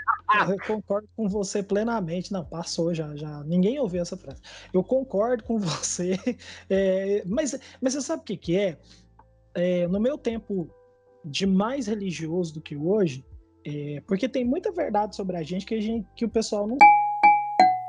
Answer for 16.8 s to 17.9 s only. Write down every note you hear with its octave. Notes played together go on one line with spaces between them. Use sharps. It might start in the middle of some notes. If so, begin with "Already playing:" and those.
G#5
G#5
F#5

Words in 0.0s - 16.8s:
eu concordo com você plenamente. Não, passou já, já. Ninguém ouviu essa frase. Eu concordo com você. É, mas, mas você sabe o que, que é? é? No meu tempo de mais religioso do que hoje, é, porque tem muita verdade sobre a gente que, a gente que o pessoal não